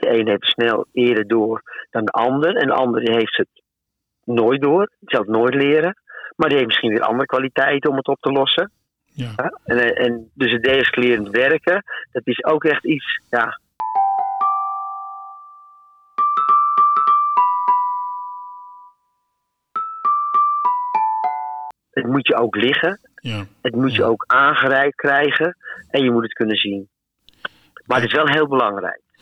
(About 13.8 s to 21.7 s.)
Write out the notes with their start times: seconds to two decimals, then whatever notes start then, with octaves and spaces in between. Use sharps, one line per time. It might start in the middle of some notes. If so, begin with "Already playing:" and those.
Already playing: A5 B5
13.95 G5
14.19 F#5
14.41 D6
16.18 D6
16.37 E6
16.49 D6
16.78 D6
16.97 E6
17.07 D6
17.37 B5
17.68 B5
19.76 E6
20.05 D6
20.34 D6
20.65 B5
20.95 A5
21.24 F#5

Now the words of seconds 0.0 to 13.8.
De een heeft snel eerder door dan de ander. En de ander heeft het nooit door. Zelfs nooit leren. Maar die heeft misschien weer andere kwaliteiten om het op te lossen. Ja. En, en dus het deescalerend werken, dat is ook echt iets, ja,